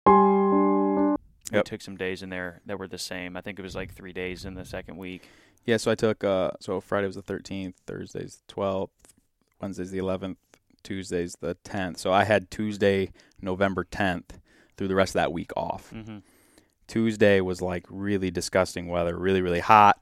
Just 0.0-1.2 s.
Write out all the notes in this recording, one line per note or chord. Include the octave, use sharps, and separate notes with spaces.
G3 G#5 C6
D4
D4